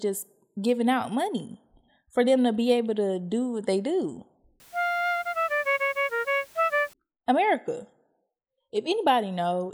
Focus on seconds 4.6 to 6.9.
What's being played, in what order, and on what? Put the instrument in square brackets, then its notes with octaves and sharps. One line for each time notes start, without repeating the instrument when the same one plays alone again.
[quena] F5
F5
E5
D5
C#5
C#5
C#5
A#4
C#5
E5
D5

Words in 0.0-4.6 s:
just giving out money for them to be able to do what they do.